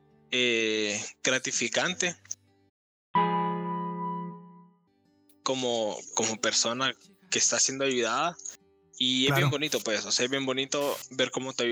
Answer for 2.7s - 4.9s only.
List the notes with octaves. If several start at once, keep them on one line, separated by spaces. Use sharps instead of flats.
F3 G#3 G#4 B5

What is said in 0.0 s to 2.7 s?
eh, gratificante